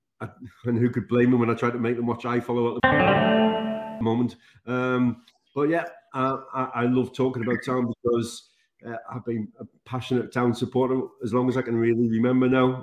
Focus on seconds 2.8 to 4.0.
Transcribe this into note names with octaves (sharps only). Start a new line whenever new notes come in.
C4
D3
F#3
G3
A3